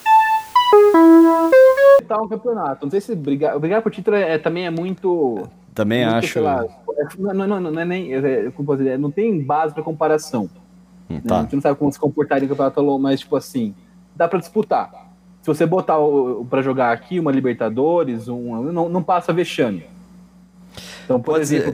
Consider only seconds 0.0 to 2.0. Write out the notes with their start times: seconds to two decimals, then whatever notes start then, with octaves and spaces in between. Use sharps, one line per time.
0.06 A5
0.55 B5
0.73 G#4
0.94 E4
1.52 C5
1.77 C#5